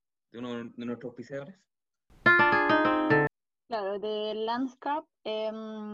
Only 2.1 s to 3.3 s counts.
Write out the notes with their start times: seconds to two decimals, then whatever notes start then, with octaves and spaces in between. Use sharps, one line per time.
2.26 F4
2.39 D4
2.52 G#4
2.69 D#4
2.85 C4
3.10 D3